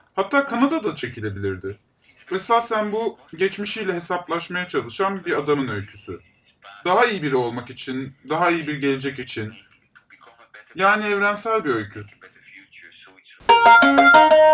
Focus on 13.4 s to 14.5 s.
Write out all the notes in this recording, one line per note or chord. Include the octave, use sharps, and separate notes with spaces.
A#4
F5
C#4
F5
D#4
D#4